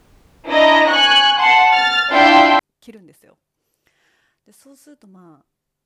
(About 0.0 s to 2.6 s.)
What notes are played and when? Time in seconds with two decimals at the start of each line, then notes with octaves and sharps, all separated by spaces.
0.46 D4 E4 D#5 A#5
0.88 G#5 C#6 F#6
1.39 F#5 A5 C6
1.70 F6 A6
2.10 D4 E4 F4 E5 G5 C6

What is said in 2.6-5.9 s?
着るんですよ。でそうするとまあ